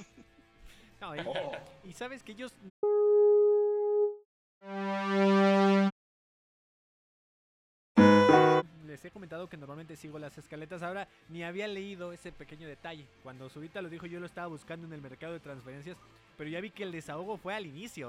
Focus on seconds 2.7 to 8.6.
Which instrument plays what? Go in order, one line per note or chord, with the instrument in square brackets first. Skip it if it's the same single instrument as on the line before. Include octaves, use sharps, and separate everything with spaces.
[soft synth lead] G#4
[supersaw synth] G3
[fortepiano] G#2 [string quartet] B4
[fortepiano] D#3 F#4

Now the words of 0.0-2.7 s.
No, y, Oh. y sabes que yo